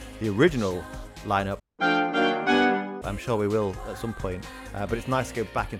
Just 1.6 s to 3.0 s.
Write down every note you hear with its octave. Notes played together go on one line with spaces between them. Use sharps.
F3 A3 D4 F5 G5
D#3 F#3 A#3 D4 F5 G5
G3 B3 D4 F#5 G#5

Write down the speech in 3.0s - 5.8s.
I'm sure we will at some point, uh, but it's nice to go back in